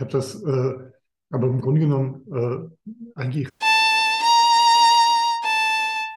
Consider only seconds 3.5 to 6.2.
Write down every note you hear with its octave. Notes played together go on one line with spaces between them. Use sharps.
A5
A#5
A5